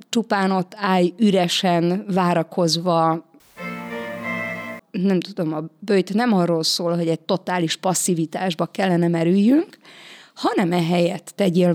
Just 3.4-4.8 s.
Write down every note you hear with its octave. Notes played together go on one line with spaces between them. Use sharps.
A2 F3 A#3 D4 A4 C5
A#4 D5
C5 E5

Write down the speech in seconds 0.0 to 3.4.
csupán ott állj üresen, várakozva,